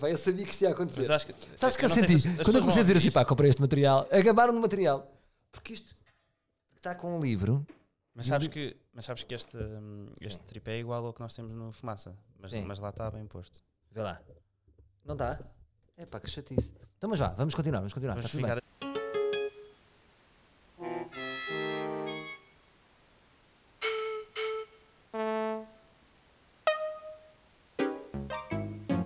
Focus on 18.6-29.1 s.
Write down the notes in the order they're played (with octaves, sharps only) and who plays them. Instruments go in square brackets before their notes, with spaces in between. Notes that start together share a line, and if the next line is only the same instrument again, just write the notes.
[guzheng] C#4
A4
G#4
G#5
[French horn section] B2 E3 F3
[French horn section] C3 [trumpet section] F4 G#4 E5
[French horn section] D#3 A3 G4
[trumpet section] G#4 C#6
[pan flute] A4
A4
[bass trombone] A3
[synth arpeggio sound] D#5
[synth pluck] C#4 D#4 G4 G#4 A#4 B4
C#2
C5 D#5 A#5 D6
G#1 E4 C#7
F#2 A2 F3 C#4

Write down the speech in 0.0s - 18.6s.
Vai, eu sabia que isto ia acontecer. Mas acho que. Sabes que eu senti? se Quando eu comecei a dizer assim, pá, comprei este material. Acabaram no material. Porque isto está com um livro. Mas sabes que, mas sabes que este, este tripé é igual ao que nós temos no Fumaça. Mas, Sim. mas lá está bem posto. Vê lá. Não dá? É pá, que chatice. Então, mas vá, vamos continuar, vamos continuar. Vamos Está ficar bem.